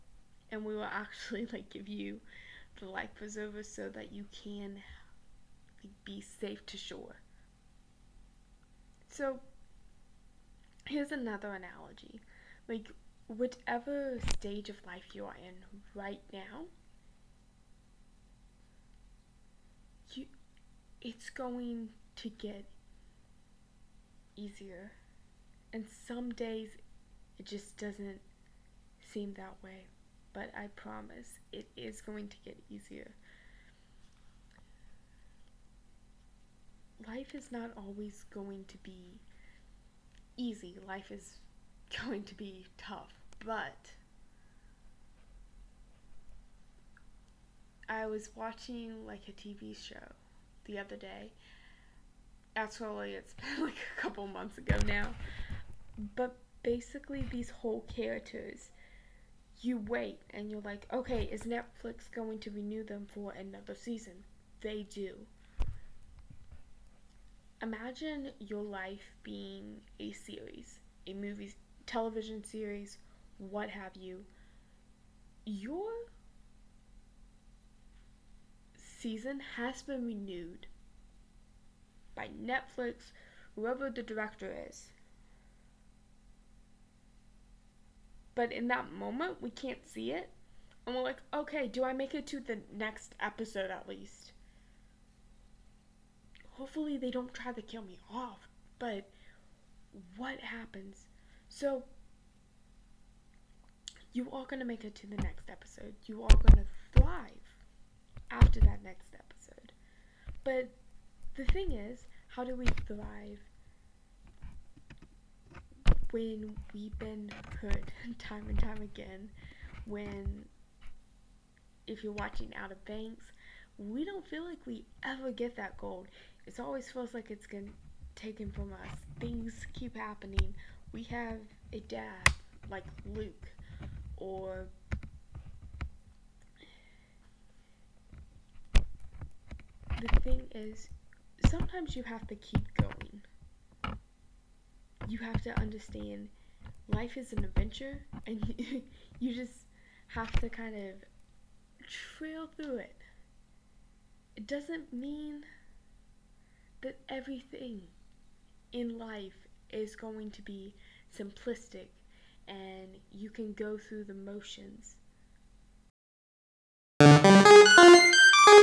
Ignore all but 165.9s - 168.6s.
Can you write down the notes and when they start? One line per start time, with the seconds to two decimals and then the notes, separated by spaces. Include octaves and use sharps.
167.00 D3
167.24 G3
167.45 G#4
167.66 F#6
167.78 F4
167.95 C7
168.13 G6
168.33 D6
168.47 G#4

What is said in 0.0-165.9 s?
and we will actually like give you the life preserver so that you can be safe to shore. So here's another analogy. Like whatever stage of life you are in right now, you it's going to get easier. And some days it just doesn't seem that way. But I promise it is going to get easier. Life is not always going to be easy. Life is going to be tough. But I was watching like a TV show the other day actually it's been like a couple months ago now. But basically these whole characters you wait and you're like, okay, is Netflix going to renew them for another season? They do. Imagine your life being a series, a movie, television series, what have you. Your season has been renewed by Netflix, whoever the director is. But in that moment, we can't see it. And we're like, okay, do I make it to the next episode at least? Hopefully, they don't try to kill me off. But what happens? So, you are going to make it to the next episode. You are going to thrive after that next episode. But the thing is, how do we thrive when we've been hurt time and time again? When, if you're watching Outer Banks, we don't feel like we ever get that gold. It always feels like it's getting taken from us. Things keep happening. We have a dad like Luke or the thing is sometimes you have to keep going. You have to understand life is an adventure and you, just have to kind of trail through it. It doesn't mean that everything in life is going to be simplistic and you can go through the motions.